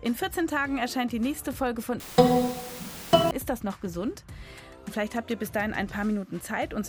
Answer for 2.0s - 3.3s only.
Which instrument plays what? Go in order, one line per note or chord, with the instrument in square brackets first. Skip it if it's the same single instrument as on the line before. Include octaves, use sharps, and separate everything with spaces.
[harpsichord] B3
E4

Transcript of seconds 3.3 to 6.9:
Ist das noch gesund? Vielleicht habt ihr bis dahin ein paar Minuten Zeit, uns